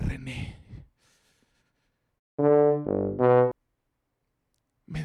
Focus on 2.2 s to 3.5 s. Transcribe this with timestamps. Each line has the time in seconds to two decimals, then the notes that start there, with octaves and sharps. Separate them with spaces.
2.39 D3
2.85 G1
3.20 B2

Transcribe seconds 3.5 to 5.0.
me